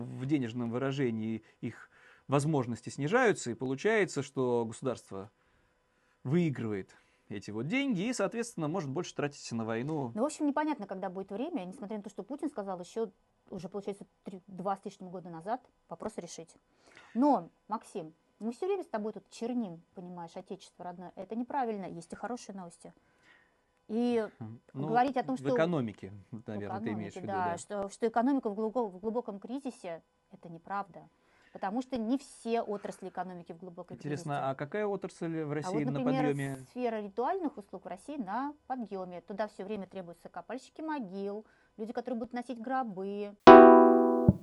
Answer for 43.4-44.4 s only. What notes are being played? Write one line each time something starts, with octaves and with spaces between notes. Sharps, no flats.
B3 E4 F#4 G4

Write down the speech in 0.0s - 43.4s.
в денежном выражении их возможности снижаются, и получается, что государство выигрывает эти вот деньги и, соответственно, может больше тратить на войну. Ну, в общем, непонятно, когда будет время, несмотря на то, что Путин сказал еще, уже, получается, три- два с лишним года назад, вопрос решить. Но, Максим, мы все время с тобой тут черним, понимаешь, отечество родное. Это неправильно, есть и хорошие новости. И Ну, говорить о том, что... В экономике, в наверное, ты имеешь в виду. да, да. Что, что экономика в глубоком, в глубоком кризисе, это неправда. Потому что не все отрасли экономики в глубокой кризисе. Интересно, а какая отрасль в А России вот, на например, подъеме? сфера ритуальных услуг в России на подъеме. Туда все время требуются копальщики могил, люди, которые будут носить гробы,